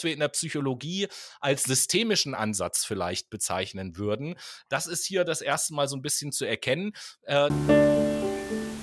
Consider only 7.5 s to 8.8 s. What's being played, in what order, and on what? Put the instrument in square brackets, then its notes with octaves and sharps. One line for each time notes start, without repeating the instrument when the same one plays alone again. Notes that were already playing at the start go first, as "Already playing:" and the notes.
Already playing: [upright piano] D2
[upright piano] A3 [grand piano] D4
[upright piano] A3
G4
A3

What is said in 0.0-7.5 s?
wir in der Psychologie als systemischen Ansatz vielleicht bezeichnen würden. Das ist hier das erste Mal so ein bisschen zu erkennen, äh,